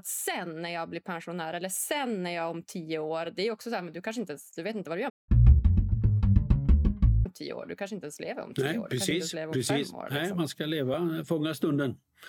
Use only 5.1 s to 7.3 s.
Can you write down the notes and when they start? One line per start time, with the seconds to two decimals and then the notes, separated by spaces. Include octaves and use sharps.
5.31 A#1
5.46 D2
5.64 F2
5.77 F#1
5.92 A2
6.04 G#2
6.23 G2
6.36 D3
6.50 C#3
6.69 D2
6.85 G#3
7.02 A1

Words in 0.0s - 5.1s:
att sen när jag blir pensionär eller sen när jag om tio år... Det är också så här, men du kanske inte du vet inte vad du gör